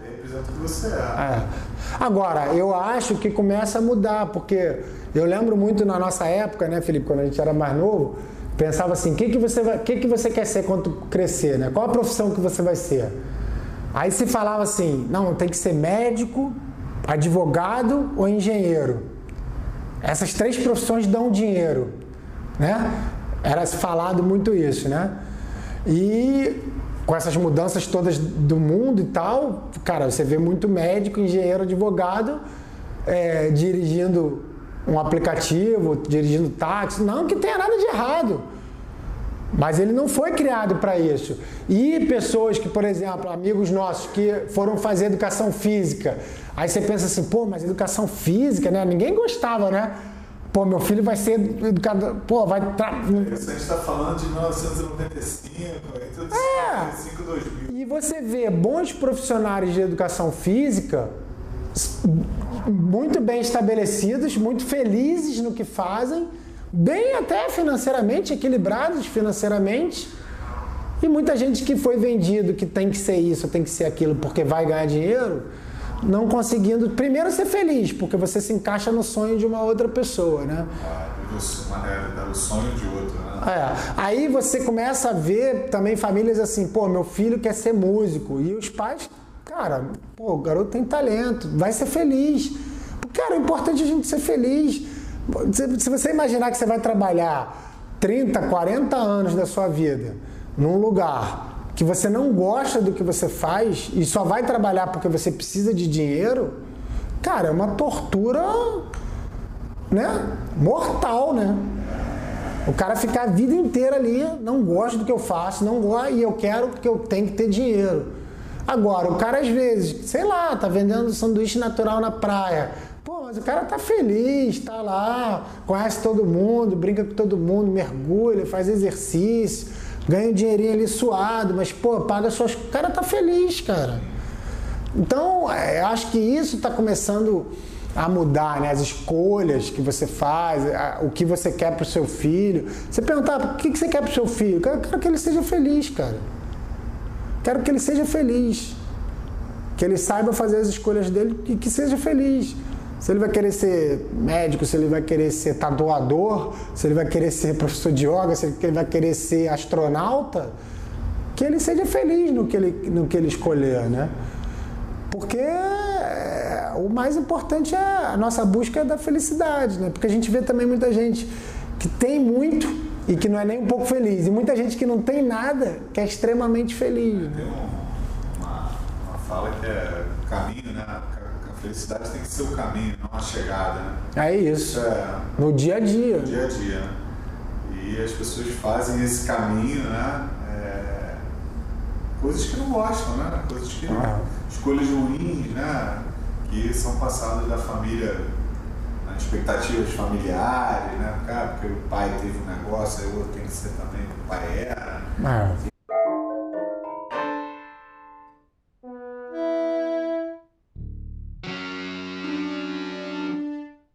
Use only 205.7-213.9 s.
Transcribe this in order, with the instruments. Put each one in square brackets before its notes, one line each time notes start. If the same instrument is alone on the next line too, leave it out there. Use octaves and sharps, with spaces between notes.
[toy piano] A4 B4 E5 F#5 G5
D#4 F4 F#4 D5 F5 C6
C#5
E4 F4 G#4 C5 D#5
B4
G#5 A#5 B5
[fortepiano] D4 A4 B4 C5 D5 A#5
[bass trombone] B3
[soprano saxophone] E4
[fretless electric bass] D1
[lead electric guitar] F#3 C#4
[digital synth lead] D4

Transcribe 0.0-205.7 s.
Representa o que você é. é. Agora, eu acho que começa a mudar, porque eu lembro muito na nossa época, né, Felipe, quando a gente era mais novo, pensava assim, o que, que, você, vai, que, que você quer ser quando crescer, né? Qual a profissão que você vai ser? Aí se falava assim, não, tem que ser médico, advogado ou engenheiro. Essas três profissões dão dinheiro, né? Era falado muito isso, né? E com essas mudanças todas do mundo e tal, cara, você vê muito médico, engenheiro, advogado é, dirigindo um aplicativo, dirigindo táxi. Não que tenha nada de errado. Mas ele não foi criado para isso. E pessoas que, por exemplo, amigos nossos que foram fazer educação física, aí você pensa assim, pô, mas educação física, né? Ninguém gostava, né? Pô, meu filho vai ser educado. Pô, vai. Tra... Isso a gente está falando de 1995, entre 1995 e 2000. E você vê bons profissionais de educação física muito bem estabelecidos, muito felizes no que fazem, bem até financeiramente, equilibrados financeiramente. E muita gente que foi vendido que tem que ser isso, tem que ser aquilo porque vai ganhar dinheiro não conseguindo, primeiro, ser feliz, porque você se encaixa no sonho de uma outra pessoa, né? Ah, o sonho de outro, né? É. Aí você começa a ver também famílias assim, pô, meu filho quer ser músico. E os pais, cara, pô, o garoto tem talento, vai ser feliz. Cara, é importante a gente ser feliz. Se você imaginar que você vai trabalhar 30, 40 anos da sua vida num lugar que você não gosta do que você faz e só vai trabalhar porque você precisa de dinheiro, cara, é uma tortura, né? Mortal, né? O cara ficar a vida inteira ali, não gosta do que eu faço, não gosta e eu quero porque eu tenho que ter dinheiro. Agora, o cara às vezes, sei lá, tá vendendo sanduíche natural na praia. Pô, mas o cara tá feliz, tá lá, conhece todo mundo, brinca com todo mundo, mergulha, faz exercício, ganha um dinheirinho ali suado, mas pô, paga suas. O cara tá feliz, cara. Então, é, acho que isso está começando a mudar, né? As escolhas que você faz, o que você quer para o seu filho. Você perguntar, o que você quer para o seu filho? Eu quero, que ele seja feliz, cara. Quero que ele seja feliz. Que ele saiba fazer as escolhas dele e que seja feliz. Se ele vai querer ser médico, se ele vai querer ser tatuador, se ele vai querer ser professor de yoga, se ele vai querer ser astronauta, que ele seja feliz no que ele, no que ele escolher, né? Porque é, o mais importante é a nossa busca da felicidade, né? Porque a gente vê também muita gente que tem muito e que não é nem um pouco feliz. E muita gente que não tem nada que é extremamente feliz. Né? Tem uma, uma fala que é caminho, né? Felicidade tem que ser o caminho, não a chegada. Né? É isso. É, no dia a dia. No dia a dia. E as pessoas fazem esse caminho, né? É, coisas que não gostam, né? Coisas que. Ah escolhas ruins, né? Que são passadas da família, nas expectativas familiares, né? Cara, porque o pai teve um negócio, aí o outro tem que ser também o pai era. É.